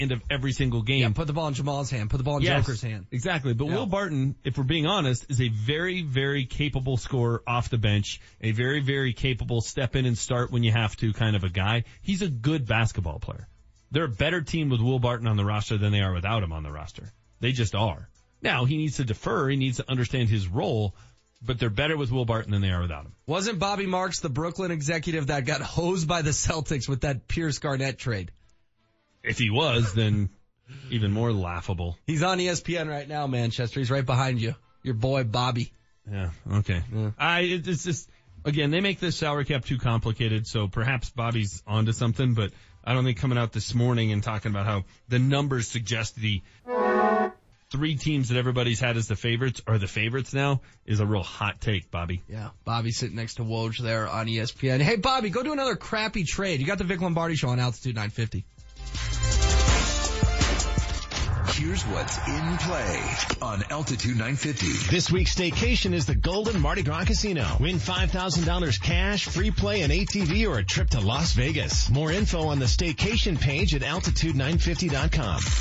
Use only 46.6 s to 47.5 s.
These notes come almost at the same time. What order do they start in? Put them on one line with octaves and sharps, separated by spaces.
B3 A3 G#3 F#4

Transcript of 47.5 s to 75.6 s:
three teams that everybody's had as the favorites are the favorites now is a real hot take, Bobby. Yeah, Bobby sitting next to Woj there on ESPN. Hey Bobby, go do another crappy trade. You got the Vic Lombardi show on Altitude 950. Here's what's in play on Altitude 950. This week's staycation is the Golden Mardi Gras Casino. Win $5,000 cash, free play, an ATV, or a trip to Las Vegas. More info on the staycation page at altitude950.com.